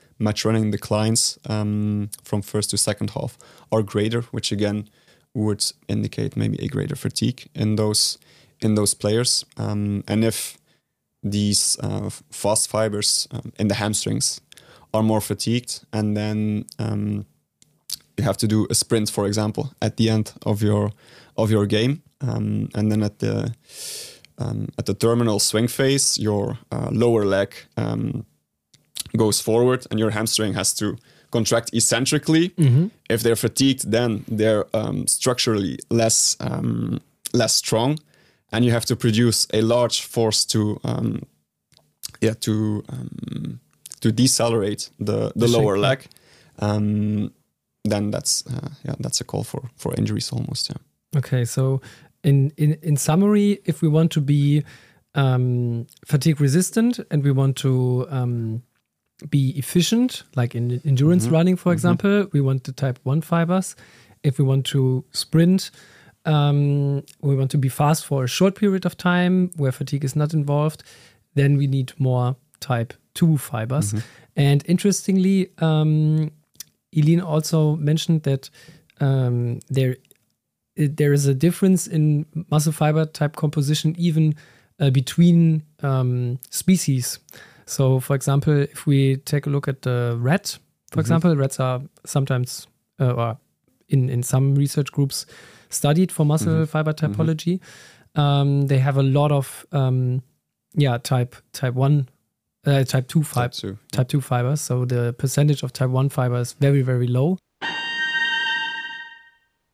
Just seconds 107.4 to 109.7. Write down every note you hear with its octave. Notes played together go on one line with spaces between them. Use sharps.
A#5 G6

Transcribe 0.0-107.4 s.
match running declines um, from first to second half are greater, which again would indicate maybe a greater fatigue in those in those players. Um, and if these uh, fast fibers um, in the hamstrings are more fatigued, and then um, you have to do a sprint, for example, at the end of your of your game, um, and then at the um, at the terminal swing phase, your uh, lower leg goes forward, and your hamstring has to contract eccentrically. If they're fatigued, then they're um, structurally less um, less strong, and you have to produce a large force to um, yeah to um, to decelerate the the The lower leg. Um, then that's uh, yeah that's a call for for injuries almost yeah. Okay, so in in in summary, if we want to be um, fatigue resistant and we want to um, be efficient, like in endurance running, for example, we want the type one fibers. If we want to sprint, um, we want to be fast for a short period of time where fatigue is not involved, then we need more type two fibers. And interestingly, um, Eileen also mentioned that um, there there is a difference in muscle fiber type composition even uh, between um, species. So, for example, if we take a look at the rat, for example, rats are sometimes uh, or in in some research groups studied for muscle fiber typology. Um, they have a lot of um, yeah type type one uh, type two fiber Type two. type two fibers. So the percentage of type one fiber is very very low.